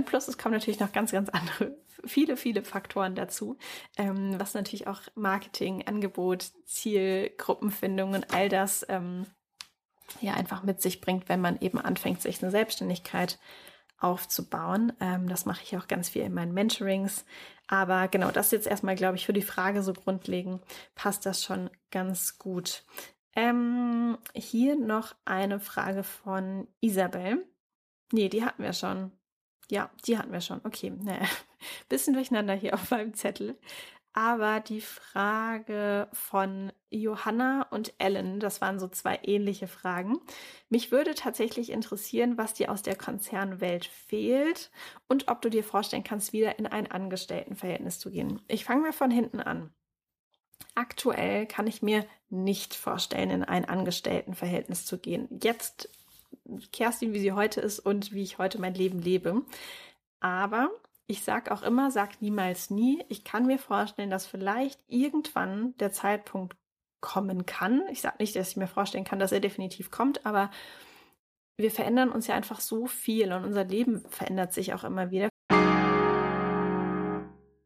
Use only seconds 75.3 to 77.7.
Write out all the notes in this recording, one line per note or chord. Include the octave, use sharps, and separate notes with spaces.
C#2 F#3 D#4 G#4 D6 C7